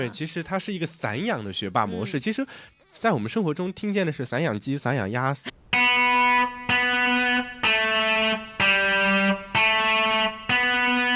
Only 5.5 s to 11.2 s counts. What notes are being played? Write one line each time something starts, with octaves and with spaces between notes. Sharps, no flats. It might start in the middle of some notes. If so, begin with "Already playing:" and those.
B3
B3
A3
G3
A3
B3